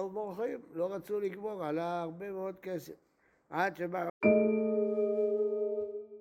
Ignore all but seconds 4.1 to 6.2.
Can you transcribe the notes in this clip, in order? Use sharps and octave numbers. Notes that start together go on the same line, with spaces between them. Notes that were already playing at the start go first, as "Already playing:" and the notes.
A3 G#4 D#5 D7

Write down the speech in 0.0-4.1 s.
ובורחים, לא רצו לקבור, עלה הרבה מאוד כסף. עד שבא